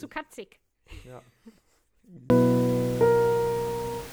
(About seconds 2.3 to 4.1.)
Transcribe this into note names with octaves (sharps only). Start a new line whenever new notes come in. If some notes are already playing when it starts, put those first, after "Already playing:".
Already playing: B2 F#3 B3 E4 B4
A#4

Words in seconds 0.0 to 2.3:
Zu katzig. Ja.